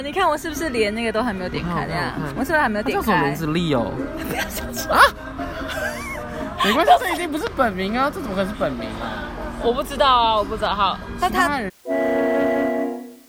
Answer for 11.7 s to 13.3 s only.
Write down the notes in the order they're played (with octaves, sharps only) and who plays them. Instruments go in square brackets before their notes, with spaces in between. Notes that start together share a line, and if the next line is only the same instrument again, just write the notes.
[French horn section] B3 F4 A#4 [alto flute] C#4 [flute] E5